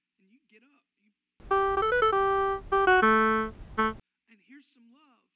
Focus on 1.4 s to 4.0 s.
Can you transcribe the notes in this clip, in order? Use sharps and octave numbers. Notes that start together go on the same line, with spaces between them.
G4
G4
A4
B4
A4
G4
G4
F#4
A3
A3